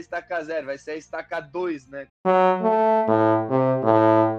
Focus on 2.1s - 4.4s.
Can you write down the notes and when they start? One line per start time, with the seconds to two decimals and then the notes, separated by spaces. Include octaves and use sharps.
2.25 F#3
2.62 A3
3.08 A2
3.50 C3
3.83 A2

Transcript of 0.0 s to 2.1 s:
estaca zero, vai ser a estaca 2, né,